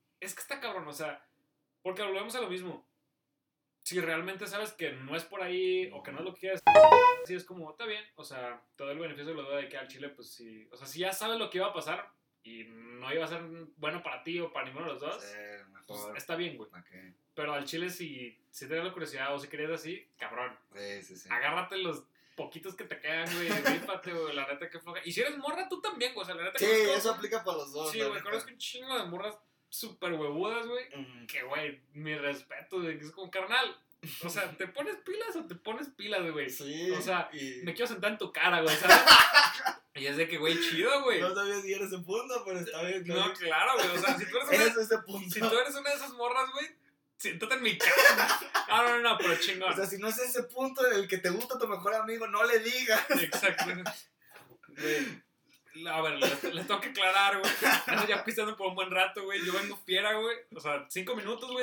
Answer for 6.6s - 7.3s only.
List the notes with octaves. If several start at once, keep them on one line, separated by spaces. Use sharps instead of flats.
G#5
D#5
A#5
B4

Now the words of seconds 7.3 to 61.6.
decir, es como, está bien, o sea, todo el beneficio de la duda de que al Chile, pues sí, o sea, si ya sabes lo que iba a pasar y no iba a ser bueno para ti o para ninguno de los dos, Sí, pues está bien, güey. Pero al Chile, si, si tenías la curiosidad o si querías así, cabrón, Sí, sí, sí. agárrate los poquitos que te quedan, güey, rífate, güey, la neta que floja. Y si eres morra, tú también, güey, o sea, la neta Sí, eso aplica para los dos. Sí, güey, conozco un chingo de morras súper huevudas, güey. Que, güey, mis respetos, retos, güey. que Es como, carnal. O sea, ¿te pones pilas o te pones pilas, güey? Sí. O sea, y Me quiero sentar en tu cara, güey, ¿sabes? y es de que, güey, chido, güey. no sabía si era ese punto, pero está bien. está No, claro, güey. O sea, si tú eres una, Eres ese punto. si tú eres una de esas morras, güey, siéntate en mi cara. Ah, no, no, no, pero chingón. O sea, si no es ese punto en el que te gusta tu mejor amigo, no le digas. Exacto. Güey. A ver, les, les tengo que aclarar, güey. Ando ya pisando por un buen rato, güey. Yo vengo fiera, güey. O sea, cinco minutos, güey.